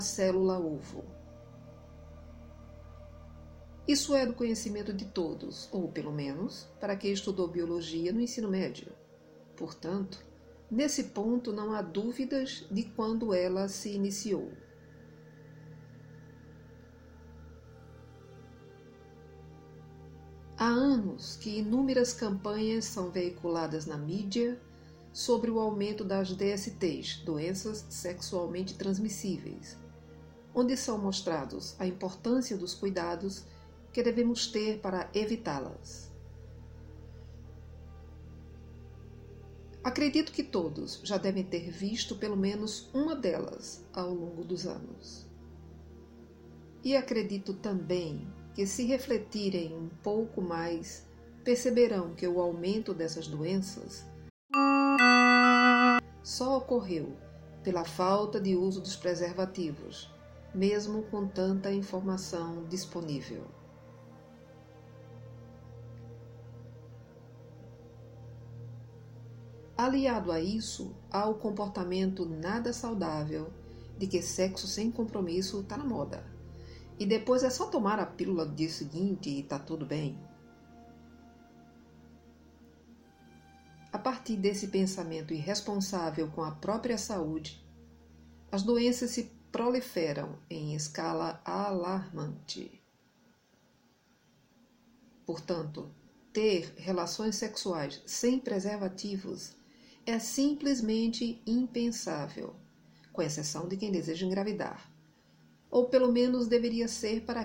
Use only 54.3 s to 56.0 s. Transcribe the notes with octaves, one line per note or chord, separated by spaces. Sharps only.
C#4 D6
B3 F#6 B6 E7
E6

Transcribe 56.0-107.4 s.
só ocorreu pela falta de uso dos preservativos, mesmo com tanta informação disponível. Aliado a isso, há o comportamento nada saudável de que sexo sem compromisso está na moda e depois é só tomar a pílula do dia seguinte e tá tudo bem. A partir desse pensamento irresponsável com a própria saúde, as doenças se proliferam em escala alarmante. Portanto, ter relações sexuais sem preservativos é simplesmente impensável, com exceção de quem deseja engravidar ou pelo menos deveria ser para